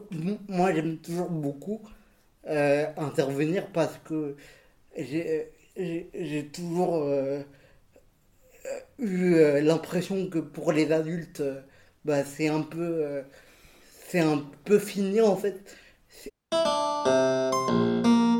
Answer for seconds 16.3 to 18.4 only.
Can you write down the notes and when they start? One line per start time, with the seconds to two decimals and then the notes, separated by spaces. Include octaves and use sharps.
16.52 E4
16.65 D4
17.06 C3
17.52 C6
17.68 A#1
18.04 A#3